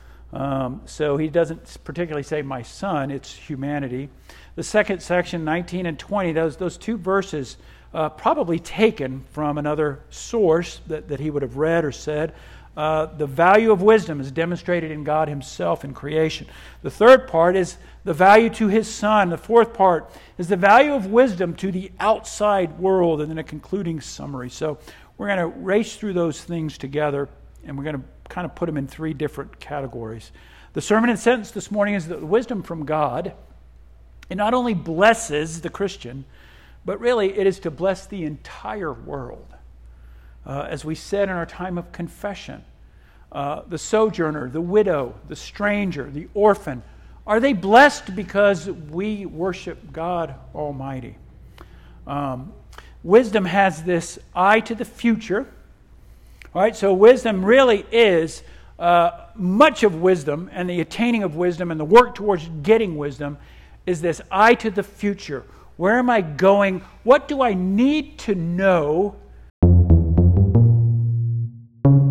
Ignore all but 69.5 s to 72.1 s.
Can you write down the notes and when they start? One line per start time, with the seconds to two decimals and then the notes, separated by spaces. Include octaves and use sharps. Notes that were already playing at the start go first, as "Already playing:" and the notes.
69.63 F2
69.90 E2
70.18 F2
70.37 G2
70.55 A#2
71.85 C#3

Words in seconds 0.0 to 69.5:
Um, so he doesn't particularly say my son, it's humanity. The second section, 19 and 20, those, those two verses, uh, probably taken from another source that, that he would have read or said. Uh, the value of wisdom is demonstrated in God Himself in creation. The third part is the value to His Son. The fourth part is the value of wisdom to the outside world, and then a concluding summary. So we're going to race through those things together, and we're going to kind of put them in three different categories. The sermon and sentence this morning is that wisdom from God. It not only blesses the Christian, but really it is to bless the entire world uh, as we said in our time of confession, uh, the sojourner, the widow, the stranger, the orphan, are they blessed because we worship God Almighty? Um, wisdom has this eye to the future. All right, so wisdom really is uh, much of wisdom and the attaining of wisdom and the work towards getting wisdom is this eye to the future. Where am I going? What do I need to know